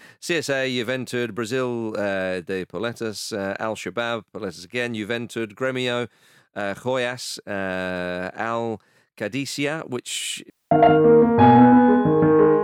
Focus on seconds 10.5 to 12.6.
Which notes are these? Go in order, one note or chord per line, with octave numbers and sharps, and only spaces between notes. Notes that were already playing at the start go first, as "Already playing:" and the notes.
D#3 F5
F5
D#3
A#3
A#3
B2 G#5
B3
B3
G#3
D#3
D#3
G#3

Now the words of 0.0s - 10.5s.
CSA. You've entered Brazil uh, de Pelotas, uh, Al Shabab, Pelotas again. You've entered Gremio, uh, Goiás, uh, Al Qadisiyah, which